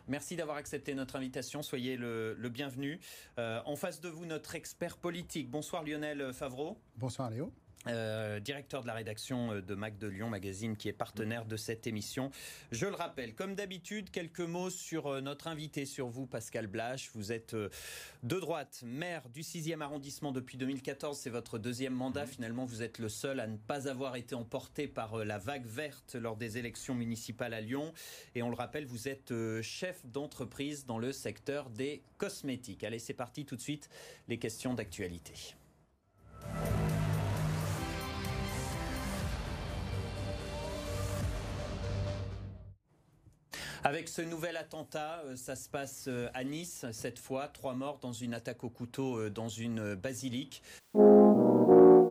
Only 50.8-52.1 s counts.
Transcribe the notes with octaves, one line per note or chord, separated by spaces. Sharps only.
G#3 C4 F4 G#4
B2 G3 A#3 D#4
F3 A#3 D4 F#4